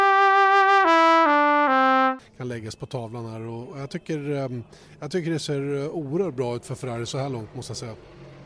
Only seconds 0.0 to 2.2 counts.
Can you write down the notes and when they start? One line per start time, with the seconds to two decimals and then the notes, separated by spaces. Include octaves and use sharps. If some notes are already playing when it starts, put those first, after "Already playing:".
Already playing: G4
0.85 E4
1.26 D4
1.68 C4